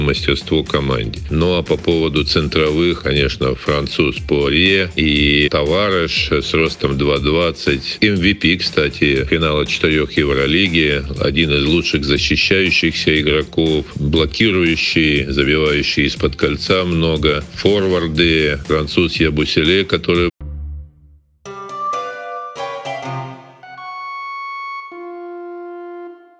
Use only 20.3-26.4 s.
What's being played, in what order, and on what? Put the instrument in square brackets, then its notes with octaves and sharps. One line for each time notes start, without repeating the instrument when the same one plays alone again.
[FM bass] D2
[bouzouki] G3
D5
B4 D5 F5
A#4 B4 C#5 G5
E5 F5 G5
C3 F3
[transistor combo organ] F#5
C#6
F4